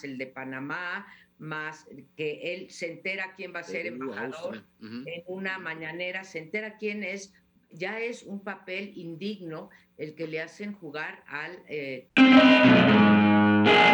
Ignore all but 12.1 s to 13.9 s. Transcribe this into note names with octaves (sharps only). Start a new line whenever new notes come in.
C4
C4 D#5
F#2 B2
G#2
A#3 G#4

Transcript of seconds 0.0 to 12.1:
el de Panamá, más que él se entera quién va a ser embajador en una mañanera, se entera quién es, ya es un papel indigno el que le hacen jugar al eh,